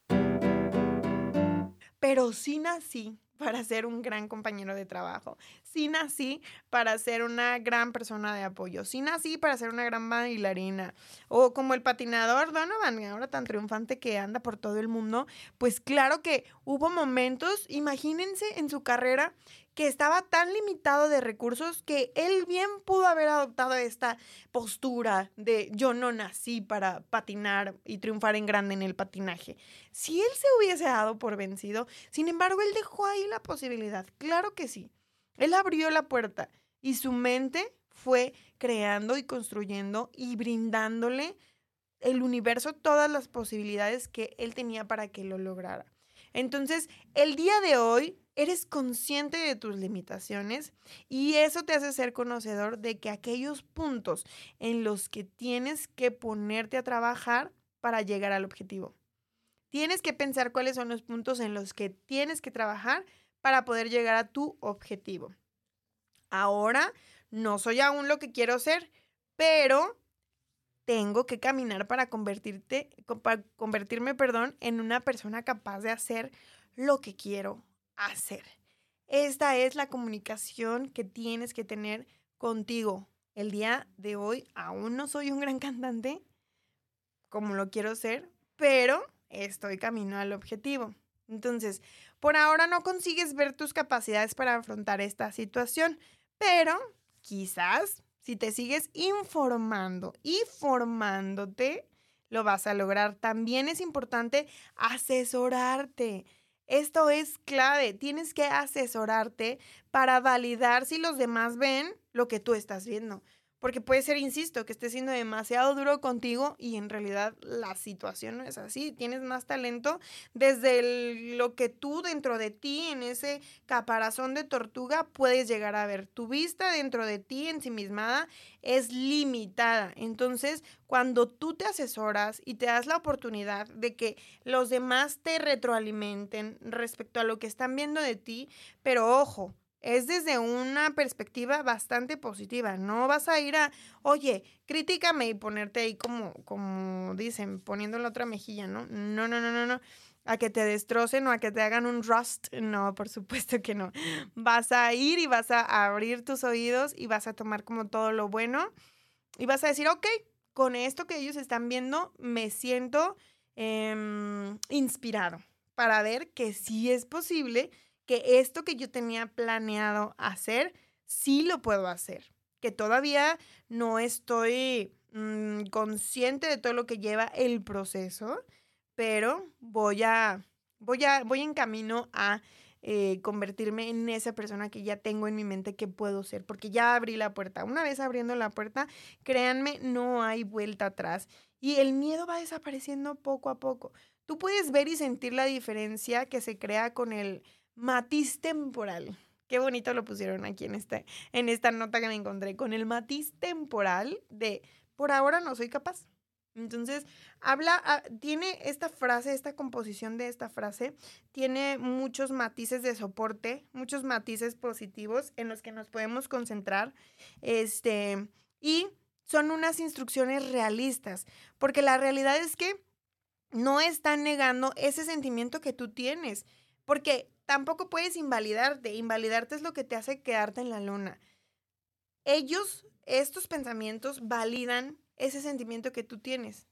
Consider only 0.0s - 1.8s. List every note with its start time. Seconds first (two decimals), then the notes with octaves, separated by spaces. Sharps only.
0.10 E2 C3 G3 B3 E4
0.41 E2 C3 G3 B3 E4
0.72 E2 C3 G3 B3 E4
1.03 E2 C3 G3 B3 E4
1.34 G2 F3 A3 D4